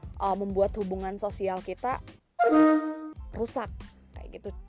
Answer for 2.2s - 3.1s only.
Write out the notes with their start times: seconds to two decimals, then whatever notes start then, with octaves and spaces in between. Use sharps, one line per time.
2.39 F5
2.45 A#4
2.50 D#4